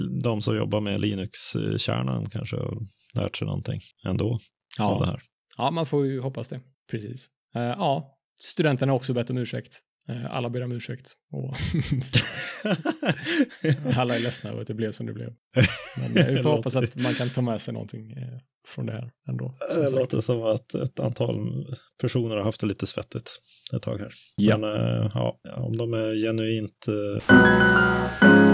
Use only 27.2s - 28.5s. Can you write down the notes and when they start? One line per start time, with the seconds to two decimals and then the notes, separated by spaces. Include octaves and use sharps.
27.29 C#2 B2 F#3 B3 F#6
27.45 G#6
27.60 F#6
27.76 F6
28.22 G#2 F3 G#3 C#4 F#6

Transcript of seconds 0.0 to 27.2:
de som jobbar med Linux-kärnan kanske har lärt sig någonting ändå av det Ja, här. ja man får ju hoppas det. Precis. Eh, ja, studenterna har också bett om ursäkt. Eh, alla ber om ursäkt. Och alla är ledsna över att det blev som det blev. Men eh, vi får hoppas att man kan ta med sig någonting eh, från det här ändå. Det sagt. låter som att ett antal personer har haft det lite svettigt ett tag här. Ja. Men ja, om de är genuint